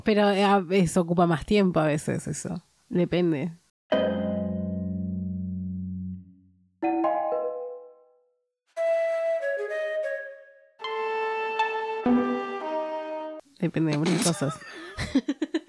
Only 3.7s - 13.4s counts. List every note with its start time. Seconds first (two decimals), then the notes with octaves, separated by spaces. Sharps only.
3.92 F#2 G#3 C4 B4 C5 D#5
6.83 E4 D5 F#5 D#7
7.04 D#5 F5 G5 G#5 C6
7.32 B4
8.77 E5
9.41 C#5
9.58 G#4
9.69 D#5
10.03 C#5
10.84 A4 C6
11.59 A5
12.06 B3 G4
12.64 D#4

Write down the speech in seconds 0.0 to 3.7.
Pero eh, a- eso ocupa más tiempo a veces, eso. Depende.